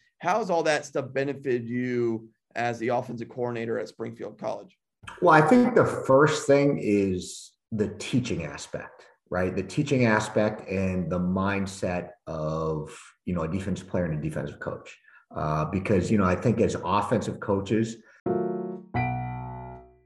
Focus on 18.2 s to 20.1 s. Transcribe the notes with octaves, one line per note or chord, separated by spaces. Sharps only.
D#3 F#3 A3 F4
B1 F#5 B6 D7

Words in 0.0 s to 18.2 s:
How has all that stuff benefited you as the offensive coordinator at Springfield College? Well, I think the first thing is the teaching aspect, right? The teaching aspect and the mindset of you know a defensive player and a defensive coach, uh, because you know I think as offensive coaches,